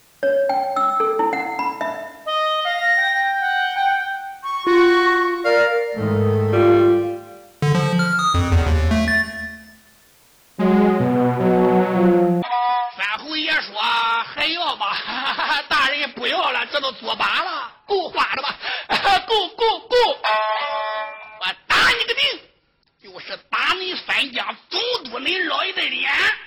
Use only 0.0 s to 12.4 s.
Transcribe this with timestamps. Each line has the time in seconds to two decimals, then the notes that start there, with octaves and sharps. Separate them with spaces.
0.23 C#5
0.49 G5
0.76 E6
1.00 A4
1.19 E4
1.33 F#5
1.59 B5
1.81 E5
2.26 D#5
2.65 F5 A#6
2.98 G5
3.40 F#5
3.76 G5
4.43 C#6
4.67 F4 F#4
5.45 A#4 D5 F5
5.95 G#2 D#3 A3
6.53 G3 F4
7.62 D3
7.75 F3
7.99 F6
8.19 D#6
8.34 F2
8.52 E2
8.66 D#2
8.91 A3
9.08 A6
10.59 F#3 G#3
11.00 B2 B3
11.40 B2 F#3
11.94 F3